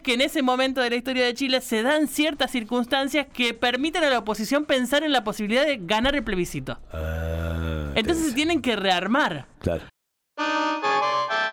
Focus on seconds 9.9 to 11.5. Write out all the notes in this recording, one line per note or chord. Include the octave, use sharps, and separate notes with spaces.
D4 D#4
G#4 C#5 A5
D5 C6
E5 G5 A5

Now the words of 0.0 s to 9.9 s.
que en ese momento de la historia de Chile se dan ciertas circunstancias que permiten a la oposición pensar en la posibilidad de ganar el plebiscito. Ah, Entonces se tienen que rearmar. Claro.